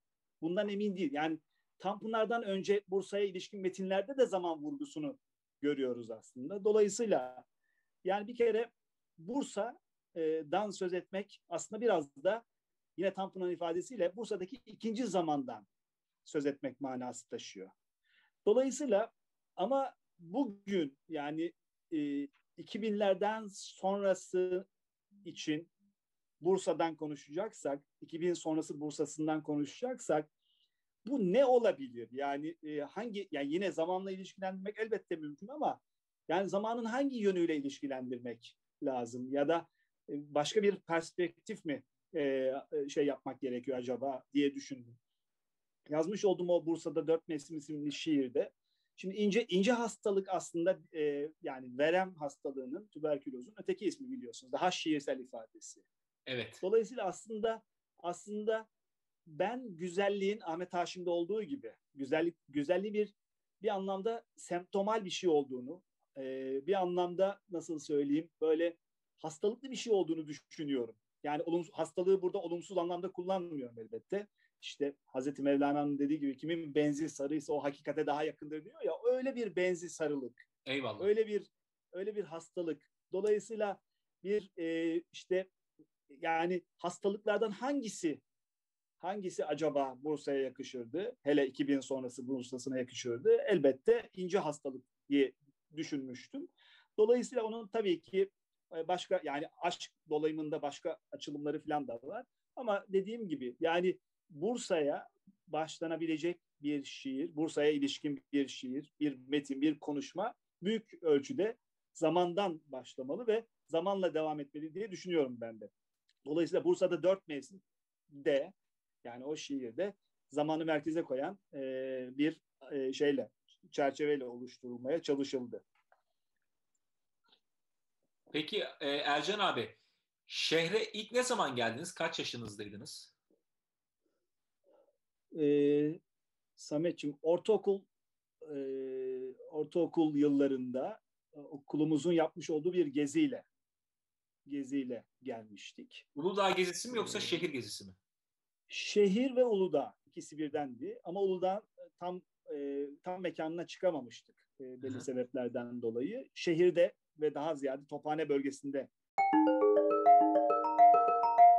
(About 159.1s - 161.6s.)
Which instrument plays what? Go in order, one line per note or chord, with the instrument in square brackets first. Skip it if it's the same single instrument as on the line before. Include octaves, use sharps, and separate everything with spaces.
[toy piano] G5
D#4
C5
G#4
D5
A#4
F5
D#4
D5
A#4
A#5
F5
A#4
A#4
A#5
F5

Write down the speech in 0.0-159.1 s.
bundan emin değil. Yani Tanpınar'dan önce Bursa'ya ilişkin metinlerde de zaman vurgusunu görüyoruz aslında. Dolayısıyla yani bir kere Bursa'dan söz etmek aslında biraz da yine Tanpınar'ın ifadesiyle Bursa'daki ikinci zamandan söz etmek manası taşıyor. Dolayısıyla ama bugün yani e, 2000'lerden sonrası için Bursa'dan konuşacaksak, 2000 sonrası Bursa'sından konuşacaksak bu ne olabilir? Yani e, hangi yani yine zamanla ilişkilendirmek elbette mümkün ama yani zamanın hangi yönüyle ilişkilendirmek lazım ya da e, başka bir perspektif mi e, e, şey yapmak gerekiyor acaba diye düşündüm. Yazmış olduğum o Bursa'da Dört Mevsim isimli şiirde Şimdi ince ince hastalık aslında e, yani verem hastalığının tüberkülozun öteki ismi biliyorsunuz. Daha şiirsel ifadesi. Evet. Dolayısıyla aslında aslında ben güzelliğin Ahmet Haşim'de olduğu gibi güzellik güzelliği bir bir anlamda semptomal bir şey olduğunu, e, bir anlamda nasıl söyleyeyim böyle hastalıklı bir şey olduğunu düşünüyorum. Yani olumsuz, hastalığı burada olumsuz anlamda kullanmıyorum elbette işte Hazreti Mevlana'nın dediği gibi kimin benzi sarıysa o hakikate daha yakındır diyor ya öyle bir benzi sarılık. Eyvallah. Öyle bir öyle bir hastalık. Dolayısıyla bir e, işte yani hastalıklardan hangisi hangisi acaba Bursa'ya yakışırdı? Hele 2000 sonrası Bursa'sına yakışırdı. Elbette ince hastalık diye düşünmüştüm. Dolayısıyla onun tabii ki e, başka yani aşk dolayımında başka açılımları falan da var. Ama dediğim gibi yani Bursa'ya başlanabilecek bir şiir, Bursa'ya ilişkin bir şiir, bir metin, bir konuşma büyük ölçüde zamandan başlamalı ve zamanla devam etmeli diye düşünüyorum ben de. Dolayısıyla Bursa'da dört mevsim de yani o şiirde zamanı merkeze koyan e, bir e, şeyle, çerçeveyle oluşturulmaya çalışıldı. Peki e, Ercan abi, şehre ilk ne zaman geldiniz? Kaç yaşınızdaydınız? E, Samet'ciğim ortaokul e, ortaokul yıllarında e, okulumuzun yapmış olduğu bir geziyle geziyle gelmiştik. Uludağ gezisi mi yoksa ee, şehir gezisi mi? Şehir ve Uludağ ikisi birdendi ama Uludağ e, tam e, tam mekanına çıkamamıştık e, belli sebeplerden dolayı. Şehirde ve daha ziyade Tophane bölgesinde